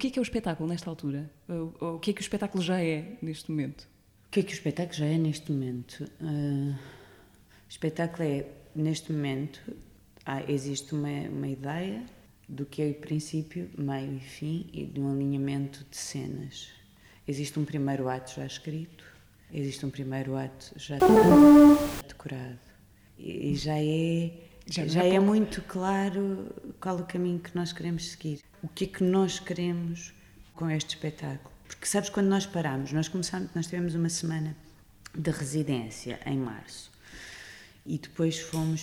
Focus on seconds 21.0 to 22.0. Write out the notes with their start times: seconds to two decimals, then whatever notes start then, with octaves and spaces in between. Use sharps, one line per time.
21.02 F#4
21.09 A3
21.16 A4
21.24 F3
21.31 D4